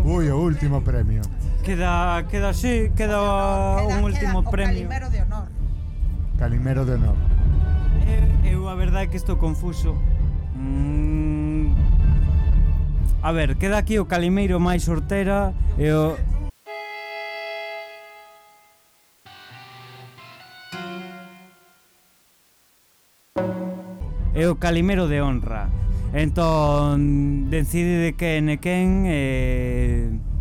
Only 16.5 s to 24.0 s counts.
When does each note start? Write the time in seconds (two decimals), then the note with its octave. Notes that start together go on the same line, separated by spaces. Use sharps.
16.67 G#4 E5
19.26 G4 F#5
19.50 B2 G4
20.18 F4 E5
20.40 F#5
20.72 F#3 F4
23.36 A2 F#3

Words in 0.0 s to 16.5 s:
Ui, o último premio. Queda queda así, queda, queda un último queda, premio. Calimero de honor. Calimero de honor. Eu, eu a verdade é que estou confuso. Mm... A ver, queda aquí o calimeiro máis sortera e o,